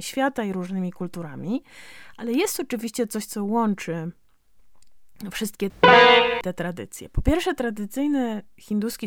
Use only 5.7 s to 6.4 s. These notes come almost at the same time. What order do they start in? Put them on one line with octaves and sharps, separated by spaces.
B4 B3 A#3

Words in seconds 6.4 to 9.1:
te tradycje. Po pierwsze, tradycyjny hinduski